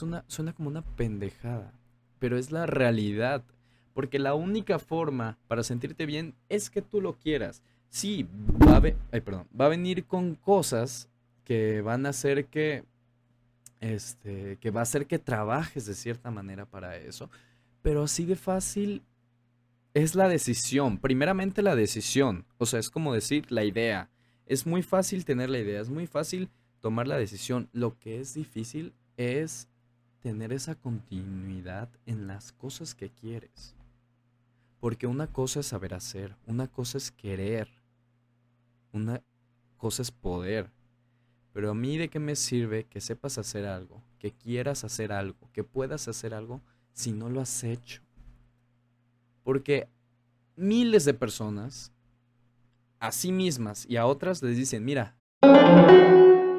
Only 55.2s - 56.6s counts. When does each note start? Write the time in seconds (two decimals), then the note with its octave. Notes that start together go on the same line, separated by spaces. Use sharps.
55.43 C#4
55.54 D4
55.66 F3
55.77 E3
55.88 F#4